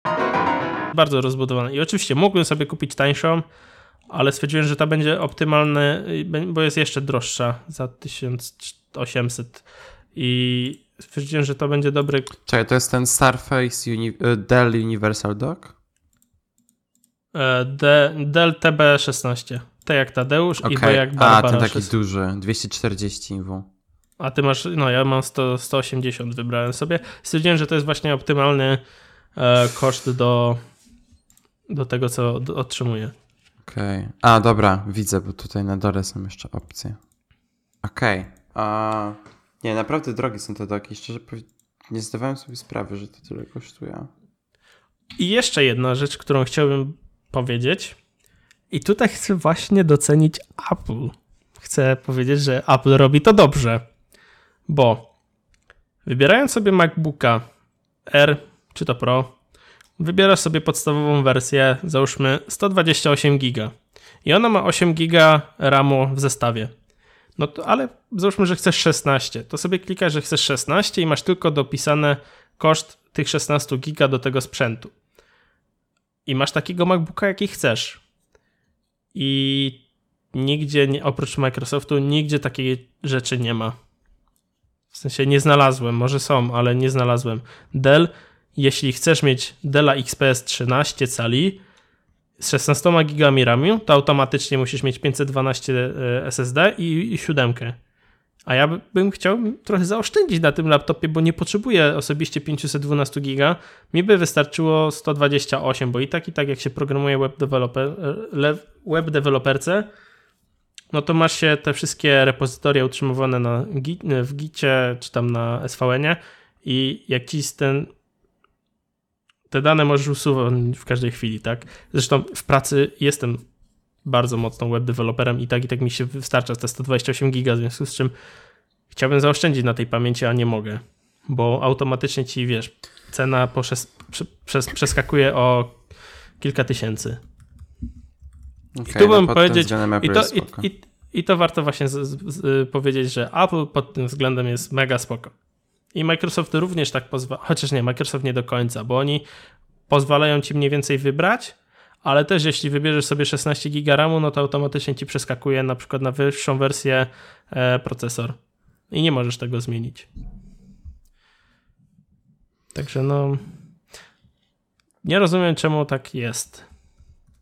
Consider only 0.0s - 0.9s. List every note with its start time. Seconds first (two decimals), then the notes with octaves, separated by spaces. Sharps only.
0.05 A#1 E2 D#5 A#5 C6
0.17 A#3 C4 E4 F#4 B4 C5
0.33 A1 F2 G#2 B4 G5 B5
0.46 C4 D4 E4 F#5 A#5
0.60 B2 E3
0.73 B1 G#2